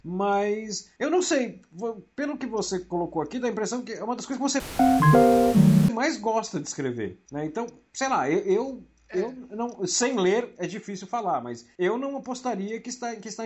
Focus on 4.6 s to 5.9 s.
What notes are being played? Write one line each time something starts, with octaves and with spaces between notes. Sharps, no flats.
C4 F5 F#5
D3 D#3 C6 G#6
B3 G4 A#4 C5 F5
D#3 F#3 G3 A3